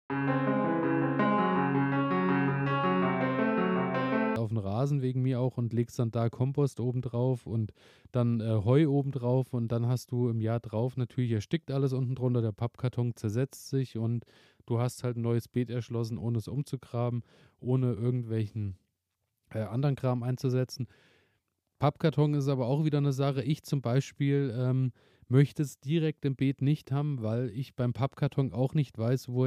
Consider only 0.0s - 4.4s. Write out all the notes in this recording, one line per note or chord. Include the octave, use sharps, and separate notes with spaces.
C#3
C4
G#3
E3
C#3
C4
G#3
F#3
C#3
C#3
C#4
F#3
C#3
C#3
C#4
F#3
C3
C4
A3
F#3
C3
C4
A3